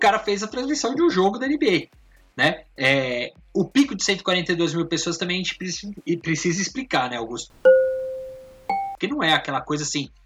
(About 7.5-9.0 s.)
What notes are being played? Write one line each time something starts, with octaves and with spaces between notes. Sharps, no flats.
C5
G5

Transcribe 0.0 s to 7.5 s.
cara fez a transmissão de um jogo da NBA. Né? É, o pico de 142 mil pessoas também a gente precisa, precisa explicar, né, Augusto?